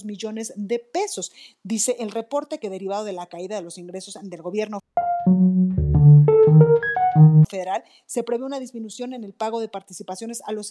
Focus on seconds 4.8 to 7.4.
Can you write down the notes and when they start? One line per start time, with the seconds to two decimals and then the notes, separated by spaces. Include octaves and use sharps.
4.97 F5
5.27 F#3
5.78 D2
5.95 D3
6.28 A4
6.47 D#3
6.61 A#4
6.83 G#6
6.96 F#5
7.16 D#3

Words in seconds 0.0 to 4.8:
millones de pesos. Dice el reporte que derivado de la caída de los ingresos del gobierno